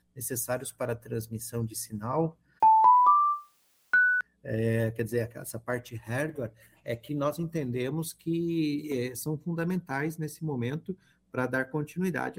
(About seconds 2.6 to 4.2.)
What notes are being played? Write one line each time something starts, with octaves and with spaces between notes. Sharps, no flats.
A5
B5
D6
F#6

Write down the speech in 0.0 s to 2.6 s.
necessários para a transmissão de sinal,